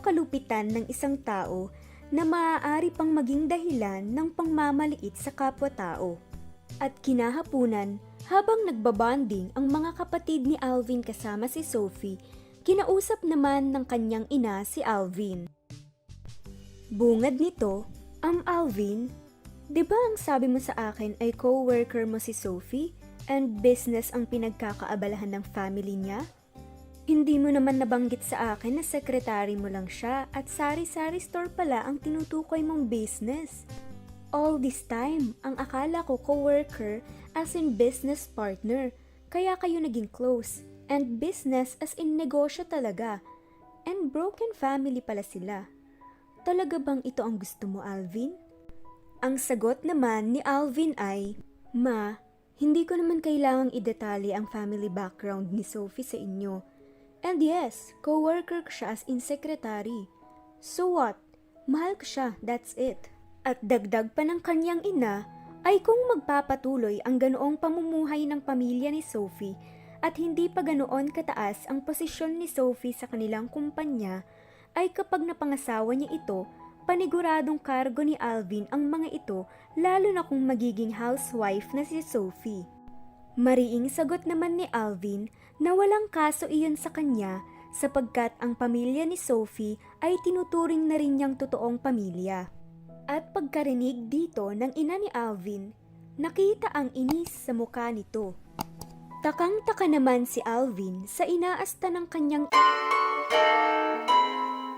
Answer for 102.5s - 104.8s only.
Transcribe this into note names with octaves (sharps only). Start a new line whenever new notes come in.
D4 F#4 A4 C6
C#6
A#3 D#4 F#4 A4
C4 E4 G#4 B5